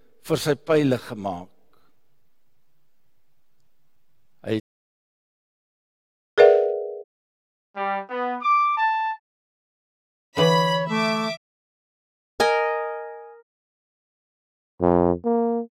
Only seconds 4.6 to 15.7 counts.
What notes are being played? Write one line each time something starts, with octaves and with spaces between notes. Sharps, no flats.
G#4 A#4 B4 D5 E5 F#5
G3
B3
D6
A5
D3 E3 C#5 D5 B5
A3 E5 D6
A#4 D#5 G#5
F2
A#3